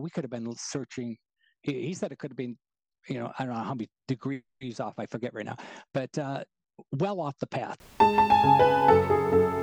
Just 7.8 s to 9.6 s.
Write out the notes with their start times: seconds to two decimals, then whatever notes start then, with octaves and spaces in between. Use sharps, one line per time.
8.00 G#3 A5
8.18 A5
8.30 G#5
8.44 C#3
8.59 B4
8.88 F#2 A4
9.10 G#4
9.31 F#2 A4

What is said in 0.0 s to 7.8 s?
we could have been searching. He, he said it could have been you know, I don't know how many degrees off, I forget right now, but uh, well off the path.